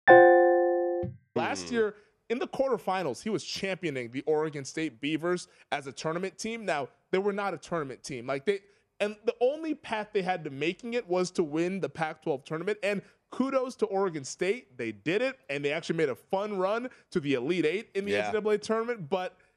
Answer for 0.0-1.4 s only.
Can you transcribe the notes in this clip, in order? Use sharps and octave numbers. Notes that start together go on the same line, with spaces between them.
F4 C5 F#5 G5 A6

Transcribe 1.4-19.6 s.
last year in the quarterfinals, he was championing the Oregon State Beavers as a tournament team. Now, they were not a tournament team. Like they and the only path they had to making it was to win the Pac-12 tournament. And kudos to Oregon State. They did it, and they actually made a fun run to the Elite Eight in the Yeah. NCAA tournament. But